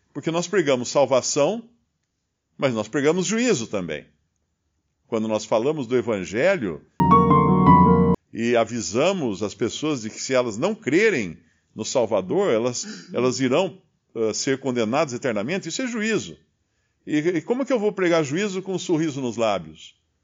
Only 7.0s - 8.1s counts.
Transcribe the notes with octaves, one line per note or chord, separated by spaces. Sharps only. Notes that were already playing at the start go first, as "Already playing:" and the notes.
Already playing: F2 D3 F#3 A#5
A#3 C#6
D3 C6
F#3
F2 B5
A#3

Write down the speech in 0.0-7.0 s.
Porque nós pregamos salvação, mas nós pregamos juízo também. Quando nós falamos do Evangelho